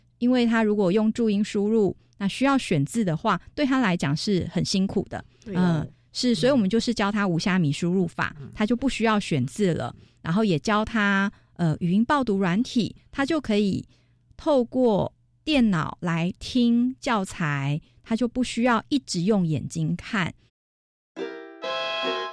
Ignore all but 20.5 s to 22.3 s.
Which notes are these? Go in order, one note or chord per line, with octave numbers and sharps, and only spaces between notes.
E4 G4 A#4
C5 E5 G#5 C6
C4 F#4 A#4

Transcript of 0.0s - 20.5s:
因为他如果用注音输入，那需要选字的话，对他来讲是很辛苦的。嗯，是，所以我们就是教他无虾米输入法，他就不需要选字了。然后也教他呃语音报读软体，它就可以。透过电脑来听教材，他就不需要一直用眼睛看。